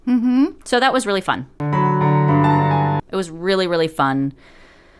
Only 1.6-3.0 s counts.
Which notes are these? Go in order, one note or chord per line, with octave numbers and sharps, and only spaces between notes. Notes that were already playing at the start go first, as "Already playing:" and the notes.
Already playing: D3
F#3 B5
D3 A#5
G2 B5
A5
A#5
D3
G#5